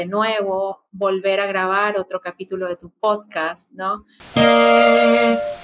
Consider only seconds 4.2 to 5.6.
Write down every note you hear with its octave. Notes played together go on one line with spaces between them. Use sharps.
A#3 D5 D#5 F5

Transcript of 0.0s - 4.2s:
nuevo, volver a grabar otro capítulo de tu podcast, ¿no?